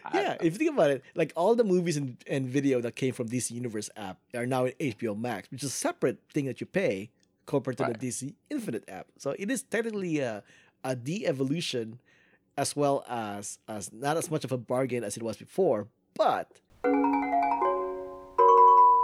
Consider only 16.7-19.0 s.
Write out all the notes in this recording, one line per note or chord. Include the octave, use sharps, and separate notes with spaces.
C#4 G#4 B4 F#5
G#5
A#5
G#5
F#5
F5
G#5
A#5
F#4 C#5
F#4 A#4 C#5 B5
C#6
B5
C#6
B5